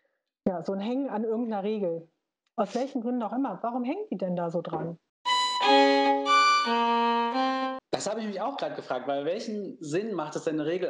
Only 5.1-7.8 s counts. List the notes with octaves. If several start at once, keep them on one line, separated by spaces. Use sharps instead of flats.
B5
C#4 G#4
D6 F#6
A#3
C4